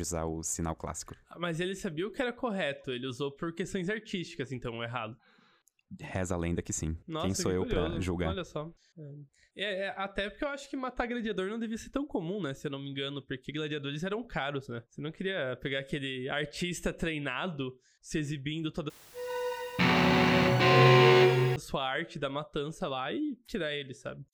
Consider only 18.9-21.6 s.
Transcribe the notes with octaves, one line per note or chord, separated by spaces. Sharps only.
B4 A#5
F2 B2 C#5 F#6
C3 F#4 A#4 C5 G#6